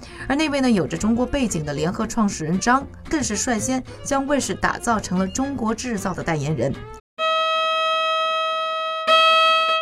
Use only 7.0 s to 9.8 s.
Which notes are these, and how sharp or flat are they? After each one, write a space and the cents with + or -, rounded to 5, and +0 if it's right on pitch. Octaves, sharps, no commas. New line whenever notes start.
E5 -45
E5 -40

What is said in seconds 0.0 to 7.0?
而那位呢有着中国背景的联合创始人张，更是率先将 Wish 打造成了中国制造的代言人，